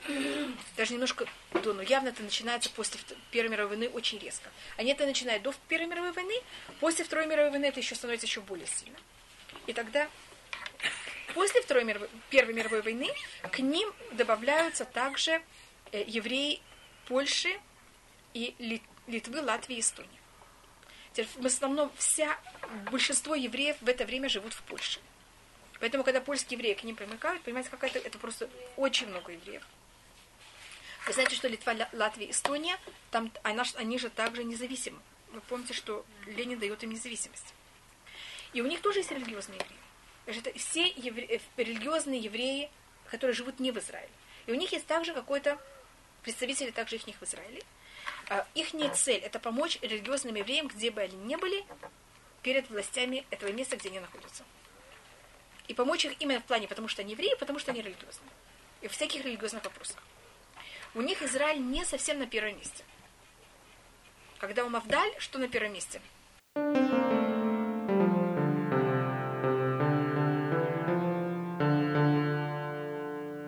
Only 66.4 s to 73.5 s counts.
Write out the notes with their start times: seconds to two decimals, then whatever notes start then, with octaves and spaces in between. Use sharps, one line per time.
66.56 D4
66.75 C4
66.92 A#3
67.11 A3
67.88 G3
68.00 F3
68.37 D3
68.72 C3
69.44 C3
69.80 D3
70.16 D3
70.52 E3
70.88 F3
71.60 D3
71.95 D3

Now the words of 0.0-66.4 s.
даже немножко до, но явно это начинается после Первой мировой войны очень резко. Они это начинают до Первой мировой войны, после Второй мировой войны это еще становится еще более сильно. И тогда после Второй мировой, Первой мировой войны к ним добавляются также э, евреи Польши и Литвы, Латвии и Эстонии. В основном вся, большинство евреев в это время живут в Польше. Поэтому, когда польские евреи к ним примыкают, понимаете, какая-то, это просто очень много евреев. Вы знаете, что Литва, Латвия, Эстония, там, она, они же также независимы. Вы помните, что Ленин дает им независимость. И у них тоже есть религиозные евреи. Это все евре... Э, религиозные евреи, которые живут не в Израиле. И у них есть также какой-то представители также их в Израиле. А, их цель– это помочь религиозным евреям, где бы они ни были, перед властями этого места, где они находятся. И помочь их именно в плане, потому что они евреи, потому что они религиозные. И в всяких религиозных вопросах у них Израиль не совсем на первом месте. Когда у Мавдаль, что на первом месте?